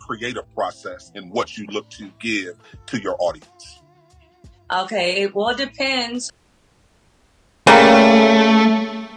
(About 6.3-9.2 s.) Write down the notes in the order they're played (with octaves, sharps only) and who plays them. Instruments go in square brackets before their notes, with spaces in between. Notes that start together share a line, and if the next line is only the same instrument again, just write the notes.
[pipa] C#3 G3 A#3 [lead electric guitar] A3